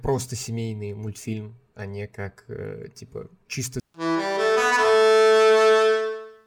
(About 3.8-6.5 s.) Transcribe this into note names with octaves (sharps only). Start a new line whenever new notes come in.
E3
G3
A3
B3
B3
A3